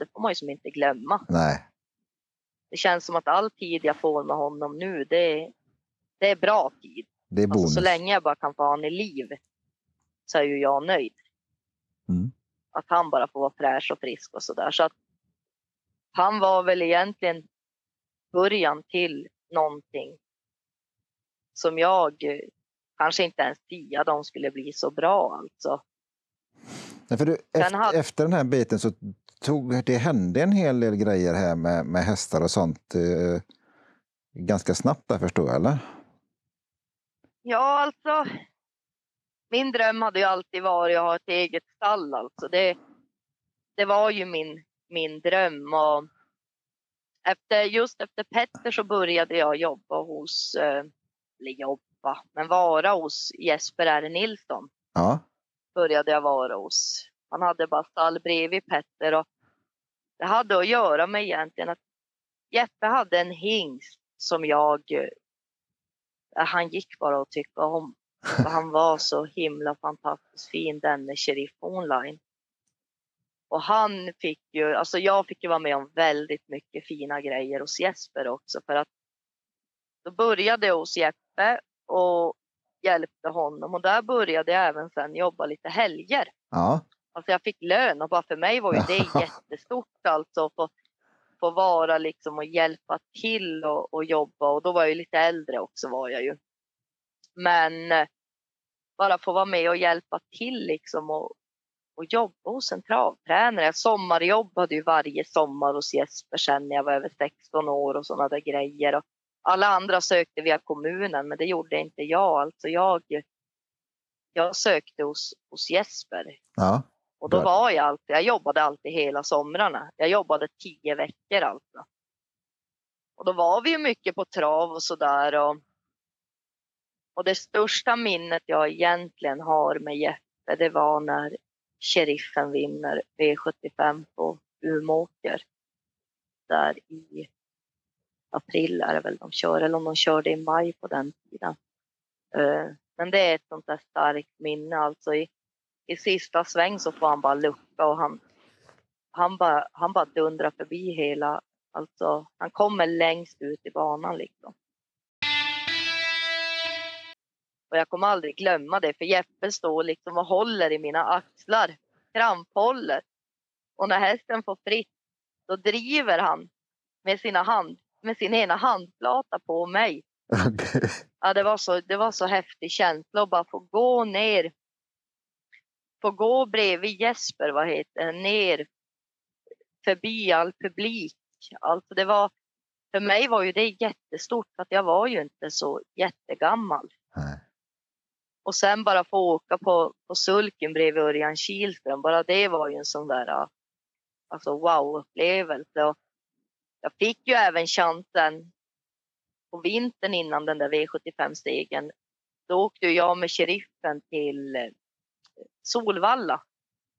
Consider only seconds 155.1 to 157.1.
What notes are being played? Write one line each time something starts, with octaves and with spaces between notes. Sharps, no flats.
D4
E4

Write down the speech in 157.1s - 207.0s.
Och jag kommer aldrig glömma det för Jeppe står liksom och håller i mina axlar, kramphåller. Och när hästen får fritt, då driver han med, sina hand, med sin ena handflata på mig. Ja, det var så, det var så häftig känsla att bara få gå ner. Få gå bredvid Jesper, vad heter ner förbi all publik. Alltså det var, för mig var ju det jättestort för att jag var ju inte så jättegammal. Nej. Och sen bara få åka på, på sulken bredvid Örjan Kihlström, bara det var ju en sån där alltså wow-upplevelse. Jag fick ju även chansen på vintern innan den där V75-stegen. Då åkte jag med sheriffen till eh, Solvalla.